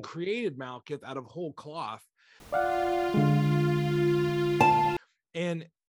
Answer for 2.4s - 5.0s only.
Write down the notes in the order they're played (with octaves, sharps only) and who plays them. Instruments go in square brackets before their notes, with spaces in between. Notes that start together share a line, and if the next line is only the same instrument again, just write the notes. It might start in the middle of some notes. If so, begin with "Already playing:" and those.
[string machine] F4 [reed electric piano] D5 F5 F#5
[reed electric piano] D3 G#3
[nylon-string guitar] A5